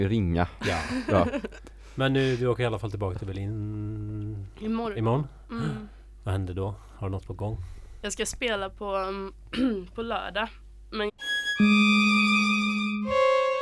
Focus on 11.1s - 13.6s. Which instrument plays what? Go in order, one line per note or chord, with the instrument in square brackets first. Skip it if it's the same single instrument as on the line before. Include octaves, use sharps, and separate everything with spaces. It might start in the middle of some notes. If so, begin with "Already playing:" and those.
[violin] G#6
[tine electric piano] G#3 [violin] D6 D#6
[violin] C5 C#5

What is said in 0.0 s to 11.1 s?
ju ringa. Ja. Ja. Men nu, du åker i alla fall tillbaka till Berlin Imorgon. imorgon. Mm. Vad händer då? Har du något på gång? Jag ska spela på, på lördag. Men